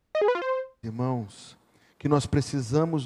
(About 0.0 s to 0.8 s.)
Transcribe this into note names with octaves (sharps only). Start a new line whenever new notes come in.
D#5
G#4
B4
F4
C5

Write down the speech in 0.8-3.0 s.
irmãos, que nós precisamos